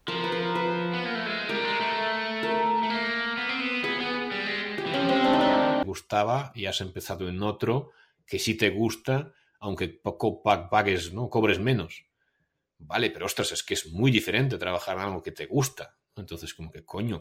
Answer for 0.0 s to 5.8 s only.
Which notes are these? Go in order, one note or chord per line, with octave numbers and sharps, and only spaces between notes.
F3 A#4
B4
A#4
B4
B3
A#3
A3
G#3
G3 A#4
G#3
A3
A#4
A3
A#3
B3
C4
B3
B3 G#4
B3
G3
G#3
G4
E3
F3 C#4
G#3 C4
A3 D4
D#4
A3 D4
D#3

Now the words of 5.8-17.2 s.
gustaba y has empezado en otro que sí te gusta, aunque poco pagues, ¿no? Cobres menos. Vale, pero ostras, es que es muy diferente trabajar en algo que te gusta. Entonces, como que coño,